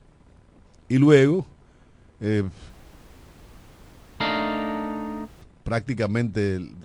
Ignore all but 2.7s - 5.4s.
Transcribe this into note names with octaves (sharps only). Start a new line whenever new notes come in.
A3 D4 D#4 A#4 F5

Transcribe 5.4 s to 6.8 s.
prácticamente